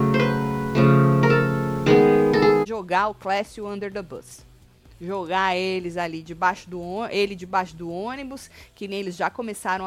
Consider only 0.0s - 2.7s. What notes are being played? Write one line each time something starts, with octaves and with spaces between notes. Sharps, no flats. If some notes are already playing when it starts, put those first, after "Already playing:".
Already playing: C#3 F#3 A3
C5
B4
C#3 F3 A3
A#4
A4
D#3 G#3 B3 G#4
A4
G#4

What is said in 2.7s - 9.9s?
jogar o Clécio under the bus? Jogar eles ali debaixo do ele debaixo do ônibus, que nem eles já começaram